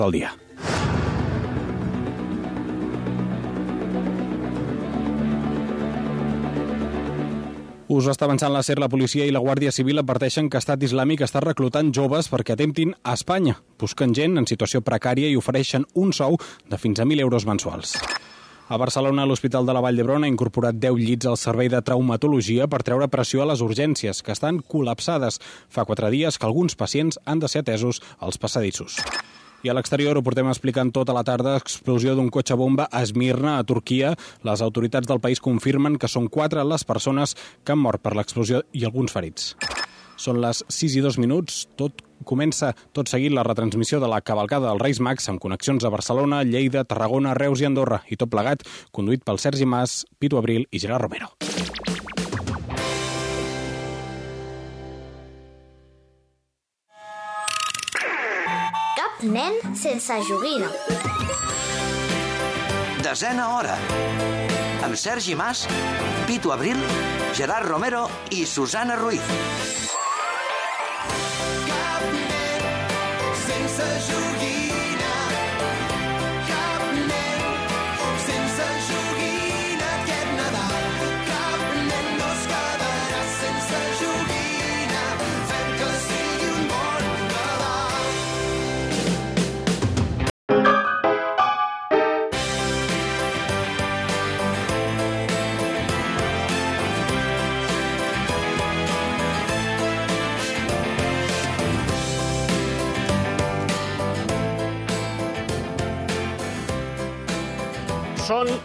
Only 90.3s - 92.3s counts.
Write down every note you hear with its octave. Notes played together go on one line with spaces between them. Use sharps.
C#3 G#3 C4
C#5 D6 D#6 G6 G#6
D#6 F#6
E4 G#4 C5
F#5 G#5 D6
D#4 G4 A4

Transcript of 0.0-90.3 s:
del dia. Us està avançant la SER, la policia i la Guàrdia Civil adverteixen que Estat Islàmic està reclutant joves perquè atemptin a Espanya. Busquen gent en situació precària i ofereixen un sou de fins a 1.000 euros mensuals. A Barcelona, l'Hospital de la Vall d'Hebron ha incorporat 10 llits al servei de traumatologia per treure pressió a les urgències, que estan col·lapsades. Fa quatre dies que alguns pacients han de ser atesos als passadissos. I a l'exterior ho portem explicant tota la tarda explosió d'un cotxe bomba a Esmirna, a Turquia. Les autoritats del país confirmen que són quatre les persones que han mort per l'explosió i alguns ferits. Són les 6 i 2 minuts. Tot comença tot seguit la retransmissió de la cavalcada dels Reis Mags amb connexions a Barcelona, Lleida, Tarragona, Reus i Andorra. I tot plegat, conduït pel Sergi Mas, Pitu Abril i Gerard Romero. Nen sense joguina. Desena hora. Amb Sergi Mas, Pitu Abril, Gerard Romero i Susana Ruiz. Cap nen sense joguina.